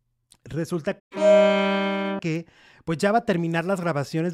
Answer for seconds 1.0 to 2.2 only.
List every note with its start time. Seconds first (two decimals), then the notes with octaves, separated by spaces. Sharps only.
1.17 G3 D#4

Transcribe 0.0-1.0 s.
resulta